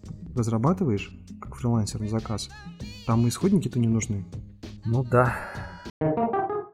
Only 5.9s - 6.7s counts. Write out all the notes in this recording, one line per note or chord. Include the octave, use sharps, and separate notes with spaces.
D#3
A#3
G4
G#4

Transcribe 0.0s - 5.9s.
разрабатываешь, как фрилансер на заказ, там исходники-то не нужны. Ну да.